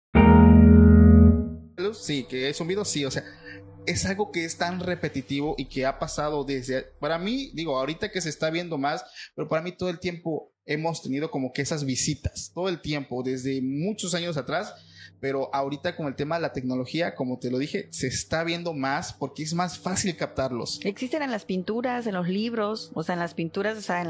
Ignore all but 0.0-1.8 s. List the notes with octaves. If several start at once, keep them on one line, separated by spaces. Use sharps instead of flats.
E2 G#3 A#3 A#4 G5 A#5